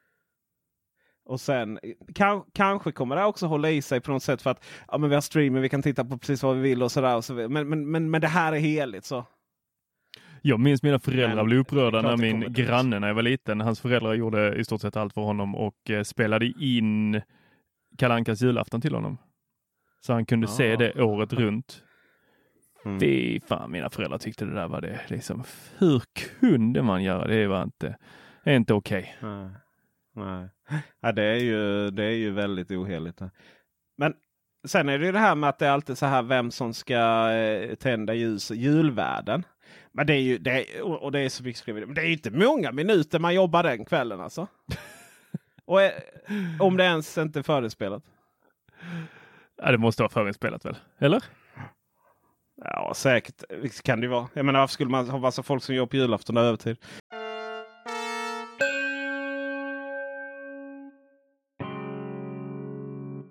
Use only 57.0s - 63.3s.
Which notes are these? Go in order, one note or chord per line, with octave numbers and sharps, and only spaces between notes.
A3 F5
A#3 A4
C#4 C#5 G6
C#3 F#3 G#3 G4 C6